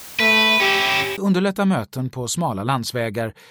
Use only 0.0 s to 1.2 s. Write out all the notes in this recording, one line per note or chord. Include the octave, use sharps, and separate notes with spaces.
A3 B4
C#4 E4 G4